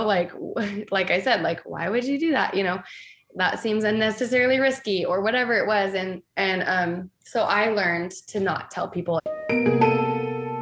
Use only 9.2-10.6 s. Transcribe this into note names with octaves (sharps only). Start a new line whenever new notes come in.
D#5
B3 A#4 D7
C3 A#3 G#4 A#4
A4 D#7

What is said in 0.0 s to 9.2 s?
like like I said, like why would you do that? You know, that seems unnecessarily risky or whatever it was and and um so i learned to not tell people